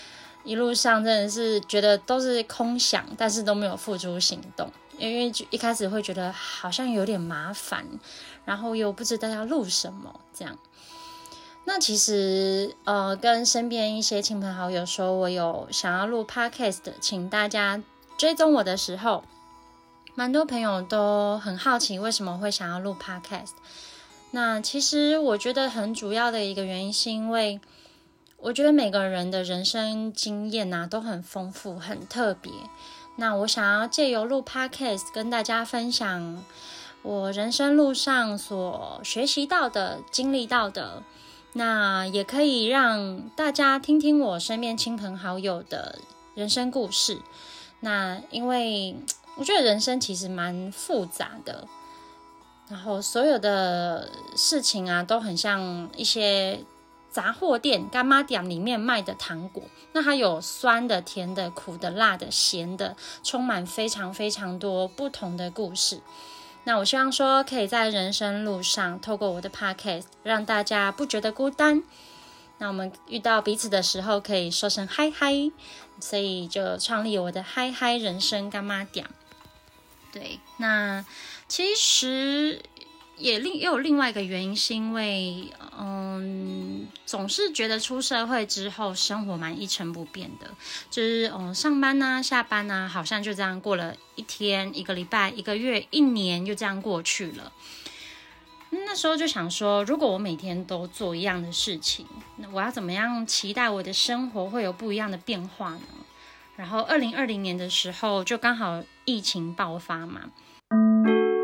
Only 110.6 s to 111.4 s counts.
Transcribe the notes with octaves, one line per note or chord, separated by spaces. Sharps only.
A3
D4 F#4 A4